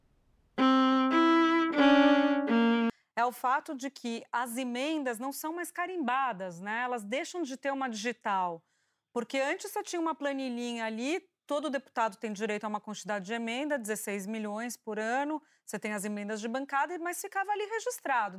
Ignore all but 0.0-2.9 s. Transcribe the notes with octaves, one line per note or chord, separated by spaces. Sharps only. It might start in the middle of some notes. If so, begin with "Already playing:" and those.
C4
E4
C#4 D4
A#3